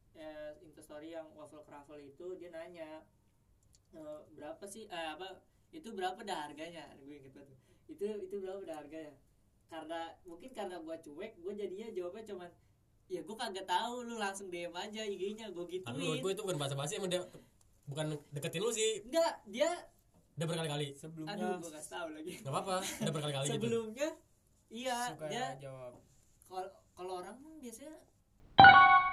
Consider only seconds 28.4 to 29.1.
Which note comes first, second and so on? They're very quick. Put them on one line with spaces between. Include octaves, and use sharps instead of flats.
G5 F#6 F#5 C#6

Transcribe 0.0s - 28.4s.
eh, instastory yang waffle craffle itu. Dia nanya eh, berapa sih eh, apa itu berapa dah harganya? Gue inget banget. Tuh. itu itu berapa dah harganya? Karena mungkin karena gua cuek gue jadinya jawabnya cuman ya gue kagak tahu lu langsung DM aja IG-nya gue gituin. Gue itu bukan bahasa-basi emang dia bukan deketin lu sih. Enggak dia udah berkali-kali. Sebelumnya aduh gue kasih tahu lagi. Nggak apa-apa udah berkali-kali gitu. Sebelumnya iya suka dia jawab. Kalau kalau orang mah biasanya